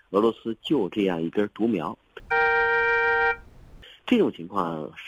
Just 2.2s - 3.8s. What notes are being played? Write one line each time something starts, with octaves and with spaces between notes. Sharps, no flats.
A#4 G5